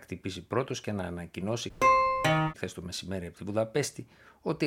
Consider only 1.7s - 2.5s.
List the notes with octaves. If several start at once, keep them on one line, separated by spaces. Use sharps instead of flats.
C5
D#3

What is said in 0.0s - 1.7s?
κτυπήσει πρώτος και να ανακοινώσει